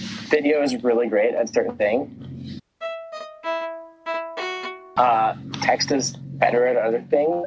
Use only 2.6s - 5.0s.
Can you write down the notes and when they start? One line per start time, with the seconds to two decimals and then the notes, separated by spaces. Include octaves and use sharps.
2.81 E5
3.13 D#5
3.44 E4
4.06 E4
4.37 F#4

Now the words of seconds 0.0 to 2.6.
video is really great at certain things.